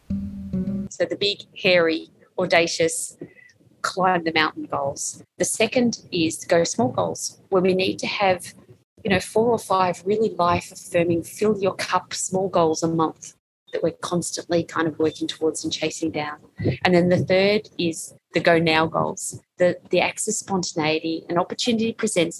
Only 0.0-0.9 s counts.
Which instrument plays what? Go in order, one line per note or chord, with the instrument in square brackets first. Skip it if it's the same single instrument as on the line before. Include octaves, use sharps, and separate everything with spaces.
[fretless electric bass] E2 G3
B2 F#3
G3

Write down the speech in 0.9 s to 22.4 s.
So the big, hairy, audacious, climb the mountain goals. The second is go small goals, where we need to have you know, four or five really life affirming, fill your cup small goals a month that we're constantly kind of working towards and chasing down. And then the third is the go now goals. The the acts of spontaneity, an opportunity presents